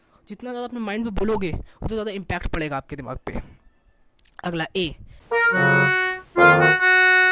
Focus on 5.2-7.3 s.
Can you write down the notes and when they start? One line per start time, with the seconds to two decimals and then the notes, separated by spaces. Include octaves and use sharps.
5.32 A#4
5.52 F2 C#3 F#3 F#4
6.37 F2 D#3 A#3 F4
6.59 F#4
6.79 F#4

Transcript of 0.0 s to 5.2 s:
जितना ज़्यादा अपने माइंड में बोलोगे, उतना ज़्यादा इम्पैक्ट पड़ेगा आपके दिमाग पे। अगला ए